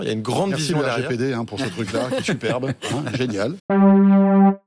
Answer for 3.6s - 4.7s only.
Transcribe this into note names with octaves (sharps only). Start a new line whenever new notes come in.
G3